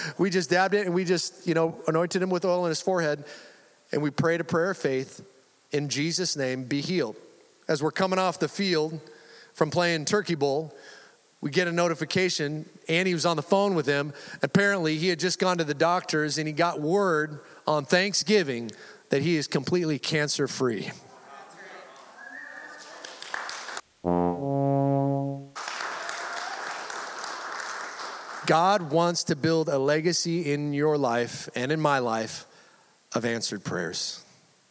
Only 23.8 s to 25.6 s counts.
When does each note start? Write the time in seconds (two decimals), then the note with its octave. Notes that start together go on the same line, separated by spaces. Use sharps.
24.05 F2
24.36 C#3